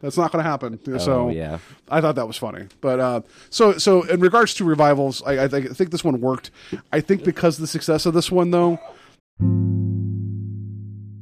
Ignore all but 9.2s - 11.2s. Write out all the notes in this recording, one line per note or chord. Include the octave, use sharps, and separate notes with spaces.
G#2 F3 C4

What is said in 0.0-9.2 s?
That's not going to happen. so Oh, yeah. I thought that was funny. But uh, so so in regards to revivals, I, I, think, I think this one worked. I think because of the success of this one, though,